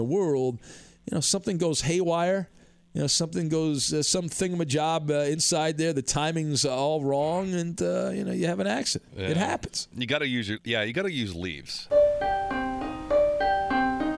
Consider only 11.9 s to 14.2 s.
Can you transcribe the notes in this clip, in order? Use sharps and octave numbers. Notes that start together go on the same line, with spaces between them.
D5
G4
C4
D#4
D5
G4
C4
D#4